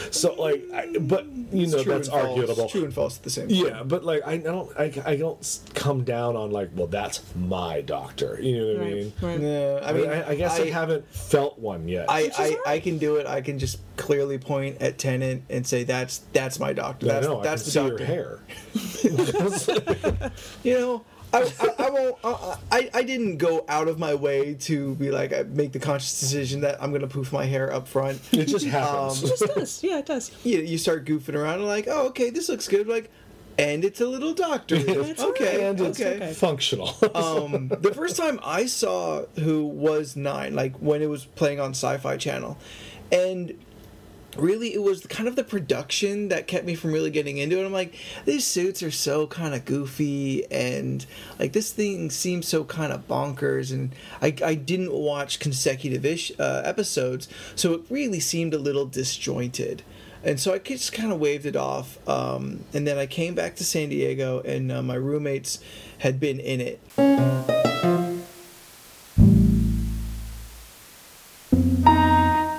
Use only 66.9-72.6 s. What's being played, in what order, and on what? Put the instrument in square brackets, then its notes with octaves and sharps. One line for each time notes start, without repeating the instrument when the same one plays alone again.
[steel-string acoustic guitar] C#4
C3
D#5
E5
F3
[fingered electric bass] A1 A2 G3
F2 B3 C4
[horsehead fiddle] D#4 [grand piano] A#5